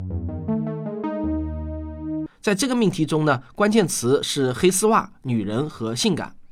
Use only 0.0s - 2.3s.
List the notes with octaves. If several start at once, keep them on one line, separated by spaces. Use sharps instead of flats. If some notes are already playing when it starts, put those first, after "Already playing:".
Already playing: F#2
E2
D#3
A3
A3
G#3
D#4
D#2